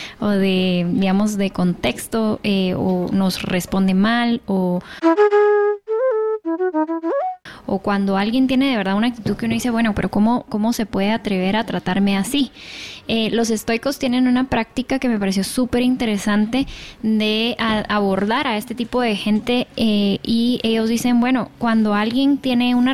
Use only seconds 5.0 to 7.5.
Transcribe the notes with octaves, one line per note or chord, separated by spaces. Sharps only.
E4
G#4
G#4
A4
C5
A4
E4
F#4
D#4
E4
E4
C#5
F#5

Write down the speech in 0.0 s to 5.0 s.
o de digamos de contexto eh, o nos responde mal o,